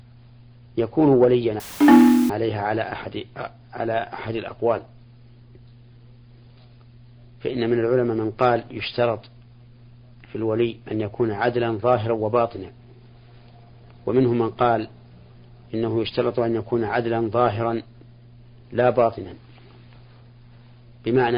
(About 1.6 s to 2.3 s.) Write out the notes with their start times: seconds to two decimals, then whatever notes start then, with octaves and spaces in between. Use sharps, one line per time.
1.80 D4
1.88 B3 E4